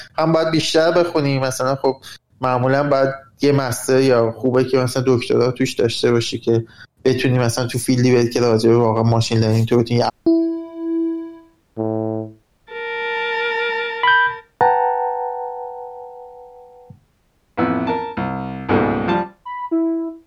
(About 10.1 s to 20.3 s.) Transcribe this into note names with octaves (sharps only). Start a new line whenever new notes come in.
E4
A2
A#4 A5
B5 G6
B4 F#5 G5 A5 A#5
A1 F2 B3 E4 E6
A#4 A5
C2
C#2 G#2 B2 G3 A3 A#3
F3 G3 A5
B5
E4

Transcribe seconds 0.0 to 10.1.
هم باید بیشتر بخونی مثلا خب معمولا باید یه master یا خوبه که مثلا دکترا توش داشته باشی که بتونی مثلا تو field ی بدی که راجع به واقعا machine learning تو بتونی یه